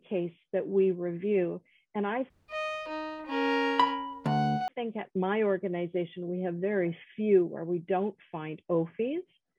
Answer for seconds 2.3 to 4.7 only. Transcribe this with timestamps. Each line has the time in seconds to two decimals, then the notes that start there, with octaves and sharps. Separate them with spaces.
2.50 D#5
2.88 D#4
3.27 C#4 A#4
3.79 B5
4.26 D2 F#5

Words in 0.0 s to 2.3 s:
case that we review, and I